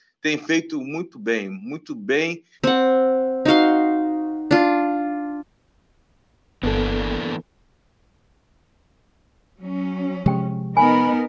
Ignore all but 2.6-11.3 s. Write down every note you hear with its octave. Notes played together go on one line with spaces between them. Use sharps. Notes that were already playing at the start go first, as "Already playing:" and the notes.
C4 F#5
D#4 F#4 F5 C6
D4 F4
G1 E3 A#3 B3 D4 A4
F#3 C#4
C3 F3 G#3 G4 G5
B3 D#4 A#4 G#5 B5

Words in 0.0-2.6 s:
tem feito muito bem, muito bem